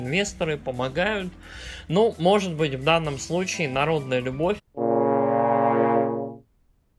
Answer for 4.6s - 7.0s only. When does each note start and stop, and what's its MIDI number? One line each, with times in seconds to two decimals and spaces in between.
4.77 6.34 46
4.77 6.34 49